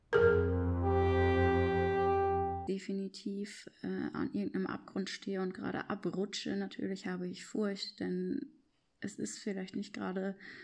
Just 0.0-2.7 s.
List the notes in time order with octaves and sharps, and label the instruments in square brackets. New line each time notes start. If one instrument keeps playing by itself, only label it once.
[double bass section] F2 [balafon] G#4 A#4
[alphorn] G4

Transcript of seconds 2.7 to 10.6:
definitiv äh, an irgendeinem Abgrund stehe und gerade abrutsche, natürlich habe ich Furcht, denn es ist vielleicht nicht gerade